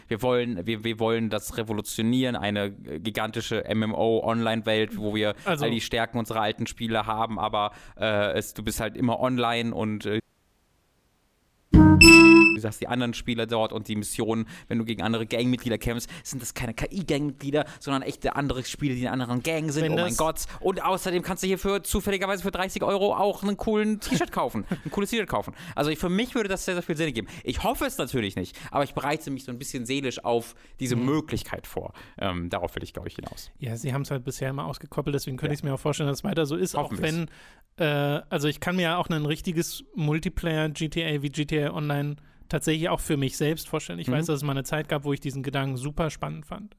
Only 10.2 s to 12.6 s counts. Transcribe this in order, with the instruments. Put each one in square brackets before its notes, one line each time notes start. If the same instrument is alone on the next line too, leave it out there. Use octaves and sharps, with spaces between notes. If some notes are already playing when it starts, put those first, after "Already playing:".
[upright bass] F#2 D3 [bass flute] D#4
[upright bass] D3 G#3 [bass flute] E4 [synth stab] E7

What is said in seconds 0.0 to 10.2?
wir wollen, wir, wir wollen das revolutionieren, eine gigantische MMO-Online-Welt, wo wir Also- all die Stärken unserer alten Spiele haben, aber äh, es, du bist halt immer online und äh,